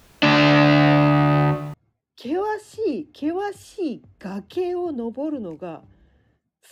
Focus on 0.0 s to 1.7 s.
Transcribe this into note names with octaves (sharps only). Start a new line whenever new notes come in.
D2 D4